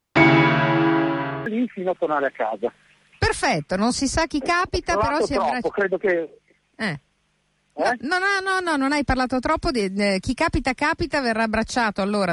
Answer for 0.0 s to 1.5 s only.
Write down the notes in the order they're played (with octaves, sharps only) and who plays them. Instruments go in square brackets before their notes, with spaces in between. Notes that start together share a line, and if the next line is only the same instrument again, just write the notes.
[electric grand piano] D#2 C#3 E4 C#7